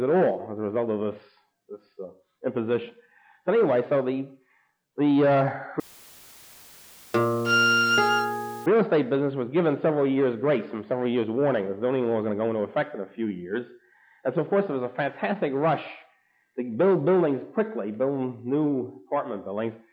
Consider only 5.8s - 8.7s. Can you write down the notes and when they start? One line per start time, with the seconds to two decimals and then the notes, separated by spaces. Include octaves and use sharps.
7.14 A#2
7.47 F6
7.98 G#4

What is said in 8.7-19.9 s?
real estate business was given several years grace and several years warning. The zoning law is going to go into effect in a few years, and so of course there was a fantastic rush to build buildings quickly, build new apartment buildings